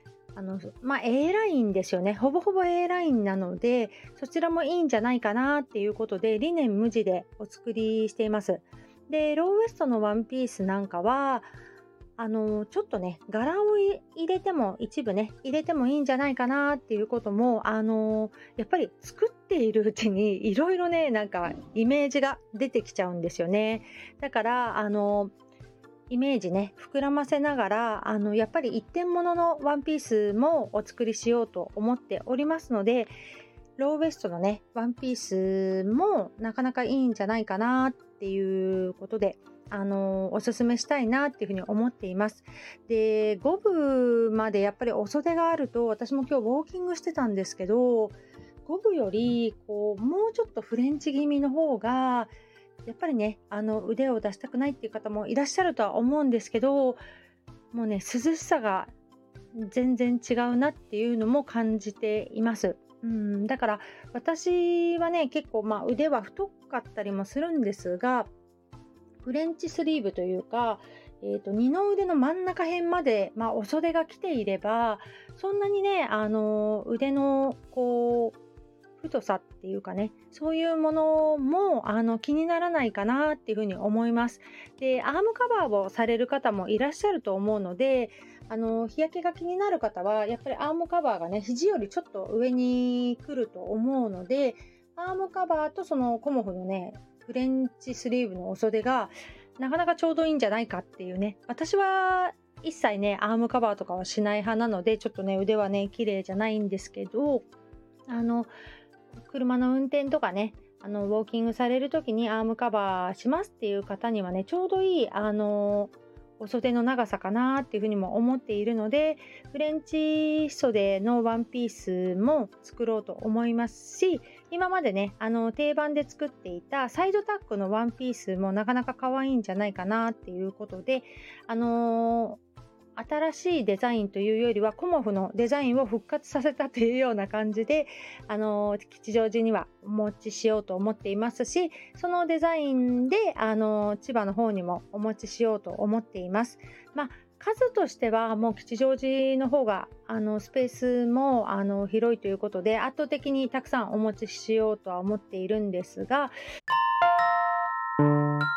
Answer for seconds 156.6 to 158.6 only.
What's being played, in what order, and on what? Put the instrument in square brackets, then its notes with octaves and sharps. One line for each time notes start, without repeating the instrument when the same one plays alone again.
[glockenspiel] A#5 C6 A6
[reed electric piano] F5
[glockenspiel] E6 A#6
[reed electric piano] D3
[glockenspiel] F6